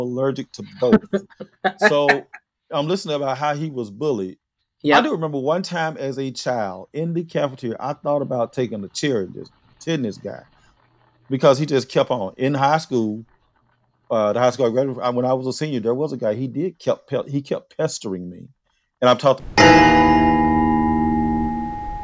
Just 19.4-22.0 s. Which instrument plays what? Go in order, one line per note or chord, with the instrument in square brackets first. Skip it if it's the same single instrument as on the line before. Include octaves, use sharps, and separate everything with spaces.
[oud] D#2 E3 [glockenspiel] G#5 A#6 C7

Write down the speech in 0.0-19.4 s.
allergic to both. so I'm listening about how he was bullied. Yeah, I do remember one time as a child in the cafeteria, I thought about taking a chair and just hitting this guy because he just kept on in high school uh, the high school I graduated when I was a senior, there was a guy. He did kept he kept pestering me, and I've talked